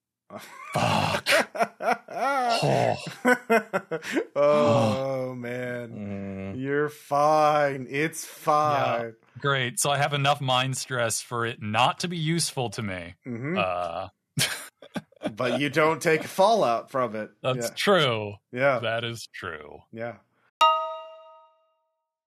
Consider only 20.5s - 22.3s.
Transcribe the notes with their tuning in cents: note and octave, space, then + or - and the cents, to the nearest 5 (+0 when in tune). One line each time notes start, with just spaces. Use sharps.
E5 -45 A#5 +0 D#6 +15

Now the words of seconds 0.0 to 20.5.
Fuck. Oh. oh man, Mm, you're fine. It's fine. Great. So I have enough mind stress for it not to be useful to me. Mhm. Uh, but you don't take fallout from it. that's true. yeah, yeah, That is true. yeah.